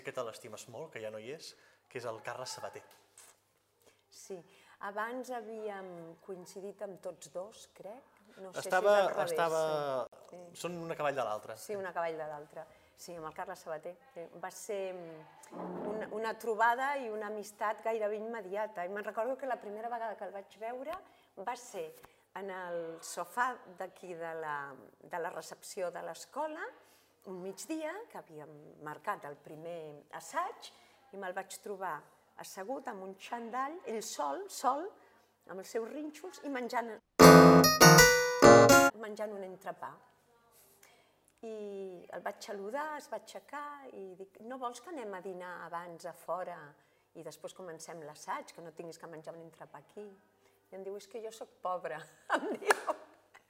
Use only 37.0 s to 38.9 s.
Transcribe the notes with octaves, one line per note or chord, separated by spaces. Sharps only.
F2 E3 D#4 C5
D#5
D#3 F3 F#5 A#5
B4 A#5 B5 D6
C#2 A#2
C#4 F4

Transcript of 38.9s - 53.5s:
menjant un entrepà i el vaig saludar, es va aixecar i dic, no vols que anem a dinar abans a fora i després comencem l'assaig, que no tinguis que menjar un entrepà aquí? I em diu, és que jo sóc pobra, em diu.